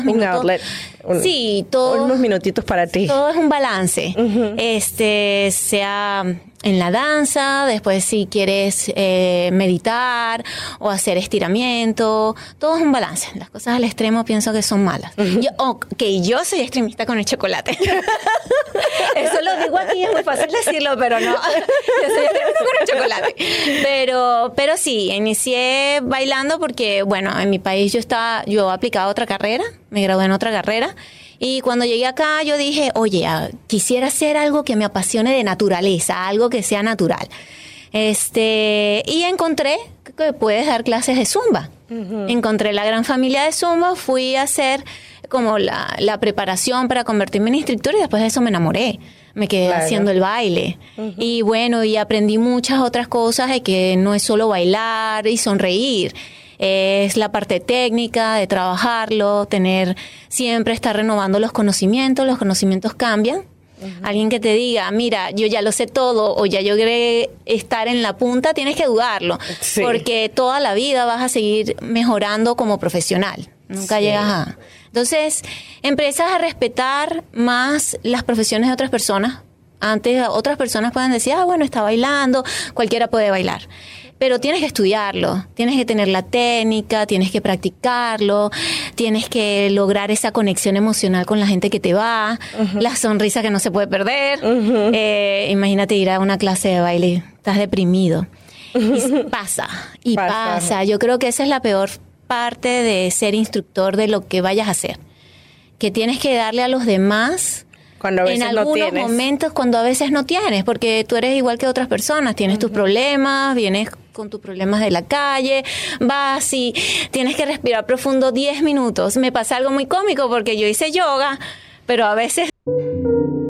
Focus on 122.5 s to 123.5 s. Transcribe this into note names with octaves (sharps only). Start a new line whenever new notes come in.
D3 B4
F2
A#4
D3